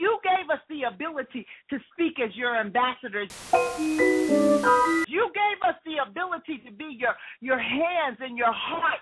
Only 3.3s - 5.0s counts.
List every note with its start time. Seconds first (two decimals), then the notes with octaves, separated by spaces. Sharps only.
3.53 B4 F5 C6 D#7
3.77 D#4
3.99 F#4 B4 B6
4.28 G#3 C#4 D4 D5
4.63 B4 B5 D#6 F6 G6
4.85 E4 B6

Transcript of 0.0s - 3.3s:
You gave us the ability to speak as your ambassadors.